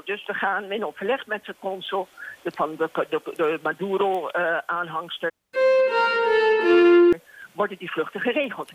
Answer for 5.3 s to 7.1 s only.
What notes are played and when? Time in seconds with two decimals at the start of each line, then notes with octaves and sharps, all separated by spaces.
5.55 C5
5.90 A#4
6.26 A4
6.63 F4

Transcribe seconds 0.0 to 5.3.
Dus we gaan in overleg met de consul de, van de, de, de Maduro-aanhangster...